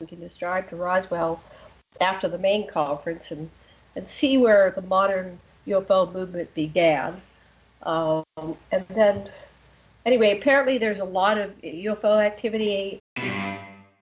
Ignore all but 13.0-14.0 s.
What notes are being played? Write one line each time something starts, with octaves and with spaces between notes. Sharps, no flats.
B2
G3
G2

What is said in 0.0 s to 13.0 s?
We can just drive to Roswell after the main conference and, and see where the modern UFO movement began. Um, and then, anyway, apparently there's a lot of UFO activity.